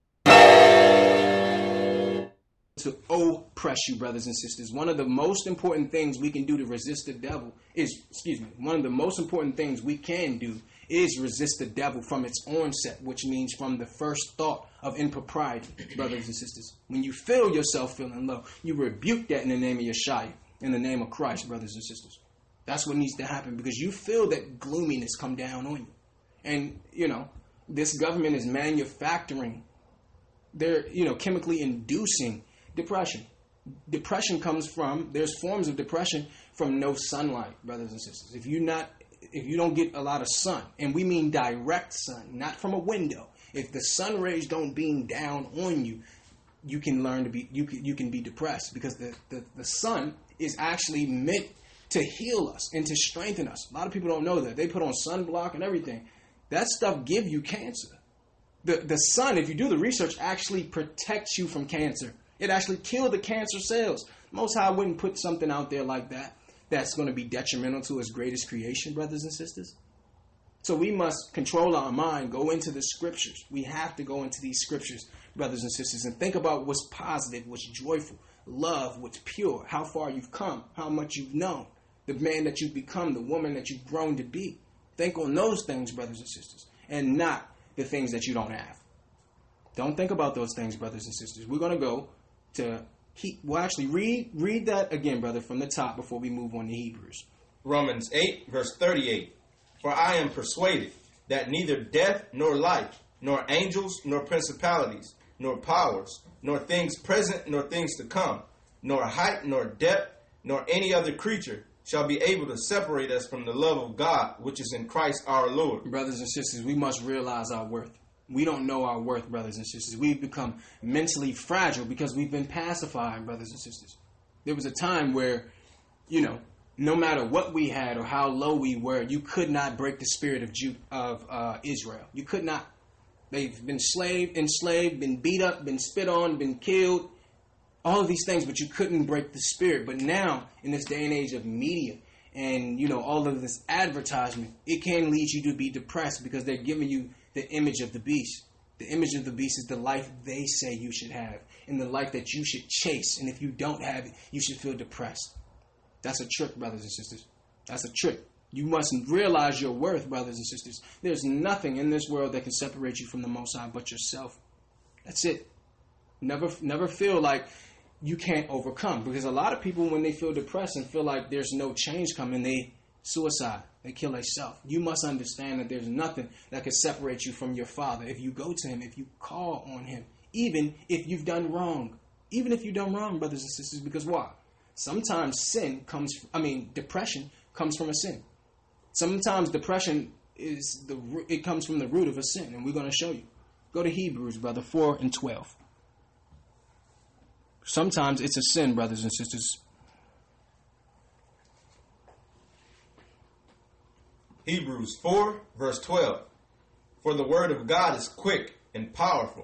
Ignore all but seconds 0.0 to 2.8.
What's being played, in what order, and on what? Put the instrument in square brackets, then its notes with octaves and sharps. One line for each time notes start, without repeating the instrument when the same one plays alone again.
[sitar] G2 A#2 E5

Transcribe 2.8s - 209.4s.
to oppress you, brothers and sisters. One of the most important things we can do to resist the devil is, excuse me, one of the most important things we can do is resist the devil from its onset, which means from the first thought of impropriety, brothers and sisters. When you feel yourself feeling low, you rebuke that in the name of Yeshua, in the name of Christ, brothers and sisters. That's what needs to happen because you feel that gloominess come down on you. And, you know, this government is manufacturing, they're, you know, chemically inducing depression. Depression comes from, there's forms of depression from no sunlight, brothers and sisters. If you're not, if you don't get a lot of sun, and we mean direct sun, not from a window. If the sun rays don't beam down on you, you can learn to be, you can, you can be depressed because the, the, the sun is actually meant to heal us and to strengthen us. A lot of people don't know that. They put on sunblock and everything. That stuff give you cancer. The the sun, if you do the research, actually protects you from cancer. It actually kills the cancer cells. Most High wouldn't put something out there like that that's going to be detrimental to his greatest creation, brothers and sisters. So we must control our mind, go into the scriptures. We have to go into these scriptures, brothers and sisters, and think about what's positive, what's joyful, love, what's pure, how far you've come, how much you've known, the man that you've become, the woman that you've grown to be. Think on those things, brothers and sisters, and not the things that you don't have. Don't think about those things, brothers and sisters. We're going to go to he, well, actually, read read that again, brother, from the top before we move on to Hebrews. Romans 8, verse 38. For I am persuaded that neither death nor life, nor angels, nor principalities, nor powers, nor things present, nor things to come, nor height, nor depth, nor any other creature shall be able to separate us from the love of God which is in Christ our Lord. Brothers and sisters, we must realize our worth. We don't know our worth, brothers and sisters. We've become mentally fragile because we've been pacified, brothers and sisters. There was a time where, you know, no matter what we had or how low we were, you could not break the spirit of Jude, of uh, Israel. You could not. They've been slaved, enslaved, been beat up, been spit on, been killed, all of these things, but you couldn't break the spirit. But now, in this day and age of media and you know all of this advertisement, it can lead you to be depressed because they're giving you the image of the beast. The image of the beast is the life they say you should have, and the life that you should chase. And if you don't have it, you should feel depressed. That's a trick, brothers and sisters. That's a trick. You must realize your worth, brothers and sisters. There's nothing in this world that can separate you from the Most High but yourself. That's it. Never, never feel like you can't overcome. Because a lot of people, when they feel depressed and feel like there's no change coming, they suicide. They kill themselves. You must understand that there's nothing that can separate you from your Father. If you go to Him, if you call on Him, even if you've done wrong, even if you've done wrong, brothers and sisters, because why? Sometimes sin comes, I mean, depression comes from a sin. Sometimes depression is the it comes from the root of a sin, and we're going to show you. Go to Hebrews, brother, 4 and 12. Sometimes it's a sin, brothers and sisters. Hebrews 4, verse 12. For the word of God is quick and powerful.